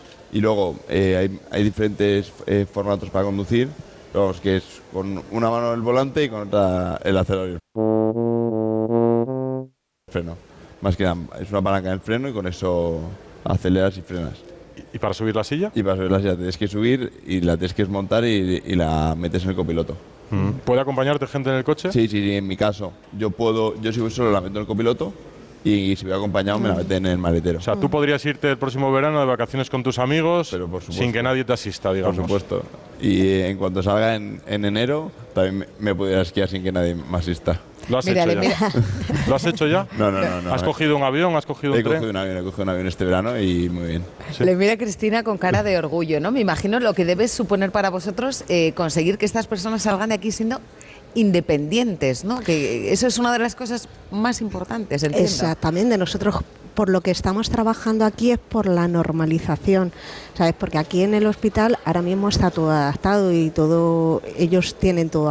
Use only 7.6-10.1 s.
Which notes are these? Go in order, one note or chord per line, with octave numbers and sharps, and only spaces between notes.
A2
A#2
A2
A#2
C3